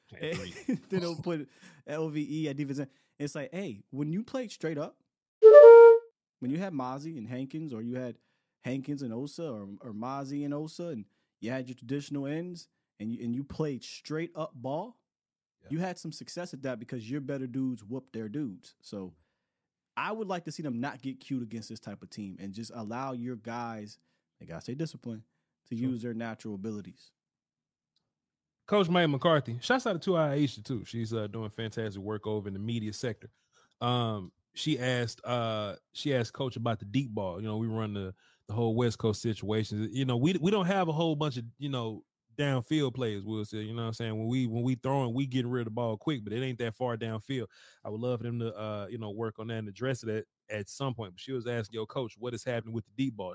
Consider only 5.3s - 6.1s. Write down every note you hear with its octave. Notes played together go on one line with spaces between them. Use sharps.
A4
D5
A#4